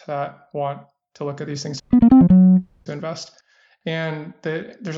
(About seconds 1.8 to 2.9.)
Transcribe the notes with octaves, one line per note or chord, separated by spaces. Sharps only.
B3
A#3
C4
F3
F#3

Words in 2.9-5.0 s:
to invest. And the, there's